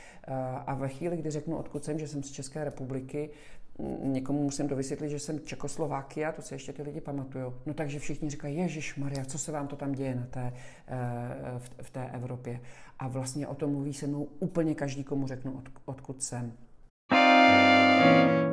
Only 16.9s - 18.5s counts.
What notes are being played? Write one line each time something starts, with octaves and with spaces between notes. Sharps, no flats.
C4 D#4 F4 D5 F5
G2
A#2 E3 C#4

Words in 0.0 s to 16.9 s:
eh, a ve chvíli, kdy řeknu, odkud jsem, že jsem z České republiky, někomu musím dovysvětlit, že jsem Čekoslovákia, to se ještě ty lidi pamatují. No takže všichni říkají, Ježíš Maria, co se vám to tam děje na té, eh, v té Evropě. A vlastně o tom mluví se mnou úplně každý, komu řeknu, od, odkud jsem